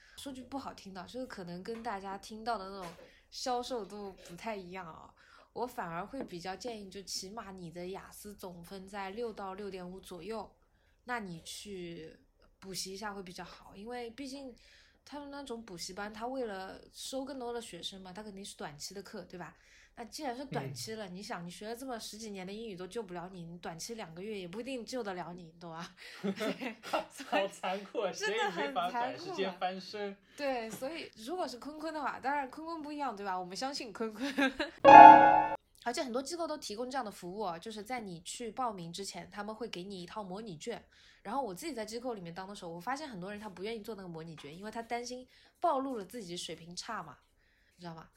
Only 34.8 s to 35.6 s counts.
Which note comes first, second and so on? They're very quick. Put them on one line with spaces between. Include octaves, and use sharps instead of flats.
C#5 G#5 A5 F5 F#5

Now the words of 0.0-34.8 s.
说句不好听的，就是可能跟大家听到的那种销售都不太一样啊。我反而会比较建议，就起码你的雅思总分在六到六点五左右，那你去补习一下会比较好，因为毕竟他们那种补习班，他为了收更多的学生嘛，他肯定是短期的课，对吧？那既然是短嗯期了，你想，你学了这么十几年的英语都救不了你，你短期两个月也不一定救得了你，你懂吧？好残酷啊！真的很残短时间翻身。对，所以如果是坤坤的话，当然坤坤不一样，对吧？我们相信坤坤。